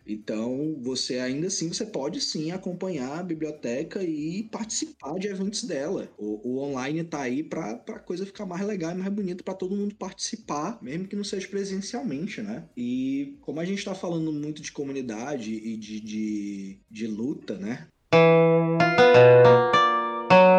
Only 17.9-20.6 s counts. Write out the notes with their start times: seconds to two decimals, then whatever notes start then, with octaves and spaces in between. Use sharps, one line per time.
18.13 E3
18.80 F4
18.98 B3
19.14 B2
19.45 A#3
19.73 D5
20.30 F#3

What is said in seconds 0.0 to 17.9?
Então, você ainda assim, você pode sim acompanhar a biblioteca e participar de eventos dela. O, o online tá aí pra, pra coisa ficar mais legal e mais bonita para todo mundo participar, mesmo que não seja presencialmente, né? E como a gente tá falando muito de comunidade e de, de, de luta, né,